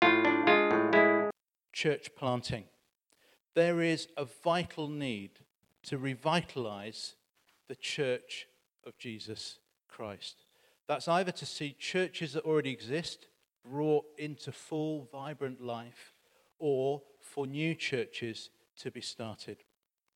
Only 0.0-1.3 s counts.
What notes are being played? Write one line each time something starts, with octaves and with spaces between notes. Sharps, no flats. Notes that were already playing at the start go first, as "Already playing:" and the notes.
A2 F4
D4
G#3 F4
A2
G#3 E4